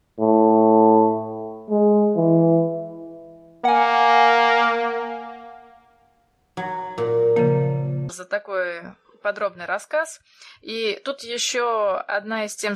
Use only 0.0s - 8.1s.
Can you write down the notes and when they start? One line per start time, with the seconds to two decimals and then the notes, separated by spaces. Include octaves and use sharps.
0.20 A2
1.70 G#3
2.16 E3
3.65 A#3 F#5 G#5
6.57 F#3
6.98 A#2
7.36 C#3 F3 A#3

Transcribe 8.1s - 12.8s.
за такой подробный рассказ. И тут еще одна из тем